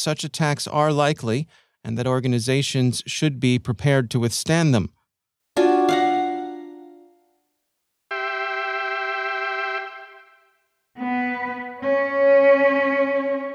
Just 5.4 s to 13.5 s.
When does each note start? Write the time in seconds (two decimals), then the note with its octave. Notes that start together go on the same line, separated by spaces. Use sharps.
5.57 D4 F4 F#4 G#5
5.89 F5 F#5 A#5
8.11 G4 E5 G5 C6
10.97 B3 B4
11.81 C#4 C#5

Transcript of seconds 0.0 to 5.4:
such attacks are likely and that organizations should be prepared to withstand them.